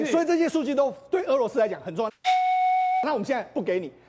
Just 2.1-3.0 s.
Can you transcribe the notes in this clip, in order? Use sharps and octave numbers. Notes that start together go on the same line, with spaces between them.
F#5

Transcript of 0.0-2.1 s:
对，所以这些数据都对俄罗斯来讲很重要。